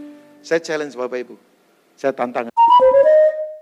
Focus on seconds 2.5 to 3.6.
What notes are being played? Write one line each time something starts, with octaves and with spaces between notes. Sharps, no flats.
A#5
B5
C5
C#5
D#5